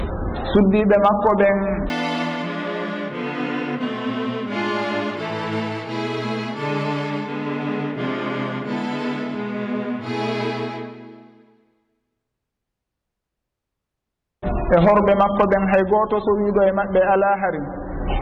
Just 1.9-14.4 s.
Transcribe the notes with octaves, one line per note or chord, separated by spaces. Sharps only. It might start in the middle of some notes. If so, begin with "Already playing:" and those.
Already playing: E3 B3 D4 F4 A4
F3 G#3 D4
D3 F3 B3
B2 A3 C4
A2 G#3 D4 F4 G#4
A2 E3 A3 E4 A4
B2 A3 E4 G#4
D3 G#3 D4 A4
D3 G#3 B3
C3 F3 G#3 D4
D3 G#3 B3 E4 A4
B2 G#3 B3
B2 A3 E4 G#4